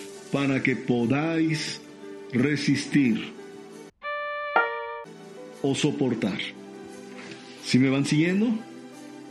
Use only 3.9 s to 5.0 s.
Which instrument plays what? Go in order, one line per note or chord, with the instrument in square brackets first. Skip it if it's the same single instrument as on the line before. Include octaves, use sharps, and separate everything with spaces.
[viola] D5
[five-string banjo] A#4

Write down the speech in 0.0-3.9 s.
para que podáis resistir